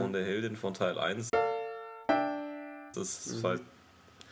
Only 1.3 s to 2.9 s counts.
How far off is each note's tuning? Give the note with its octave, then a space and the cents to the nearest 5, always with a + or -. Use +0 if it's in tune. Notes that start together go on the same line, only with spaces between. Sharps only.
A4 +35 D5 -30 F5 +0
D4 +0 E5 -5 G5 +15